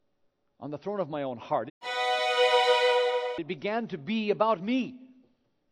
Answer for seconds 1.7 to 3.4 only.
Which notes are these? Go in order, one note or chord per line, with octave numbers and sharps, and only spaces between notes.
B4 D#5 F#5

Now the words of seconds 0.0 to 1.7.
on the throne of my own heart.